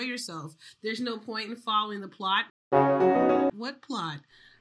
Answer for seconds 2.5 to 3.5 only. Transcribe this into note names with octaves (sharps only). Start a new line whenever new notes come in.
C#3 C#4 F#4
F#3 C#4 F#4
B3 D#4
C#4